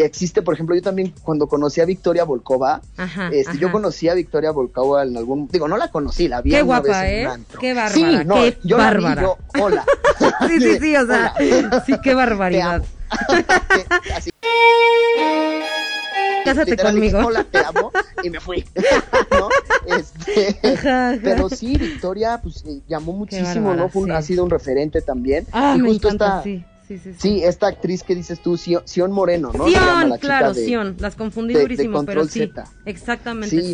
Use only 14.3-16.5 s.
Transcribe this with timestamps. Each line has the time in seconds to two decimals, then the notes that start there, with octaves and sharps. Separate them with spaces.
14.42 A#4
15.17 D#4
15.62 G#5
16.13 G4